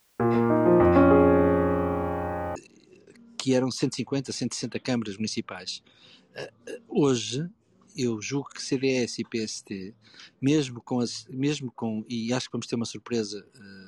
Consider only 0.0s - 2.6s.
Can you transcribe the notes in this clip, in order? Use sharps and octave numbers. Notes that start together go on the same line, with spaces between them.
A#2
A#3
D#4
F3
F2
C#4
G#4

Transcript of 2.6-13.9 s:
que eram 150, 160 câmaras municipais. Uh, hoje, eu julgo que CDS e PST, mesmo com, as, mesmo com e acho que vamos ter uma surpresa,